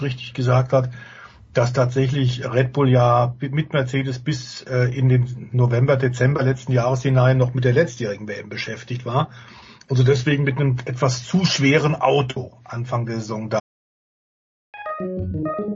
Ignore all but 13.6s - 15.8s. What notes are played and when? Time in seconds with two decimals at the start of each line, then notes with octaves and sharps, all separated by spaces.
14.74 G#5
14.86 D#5
15.00 F#3
15.19 F#2
15.34 D#3
15.45 D#5
15.58 G#3